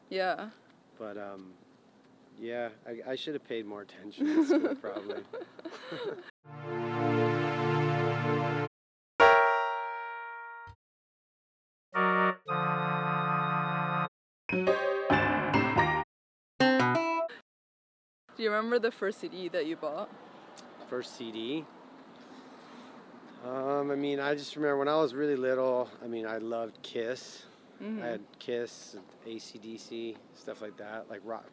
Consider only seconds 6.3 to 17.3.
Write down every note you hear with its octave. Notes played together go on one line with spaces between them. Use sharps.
A#2 D3 F4 A4
A#4 C#5 E5 G5
F#3 F#4 A#4 D5 D#5
D3 F3 D#6
F#3 D#7
G4 C5 C#5 D#5
G#1 D2 G#5 A6 E7
A2 C3 D4 A#5 C7 E7
D#2 F4 A#5 D6 A#6
C4
B2
E4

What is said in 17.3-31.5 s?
Do you remember the first CD that you bought? First CD. Um, I mean, I just remember when I was really little. I mean, I loved Kiss. Mhm. I had Kiss, ACDC, stuff like that, like rock.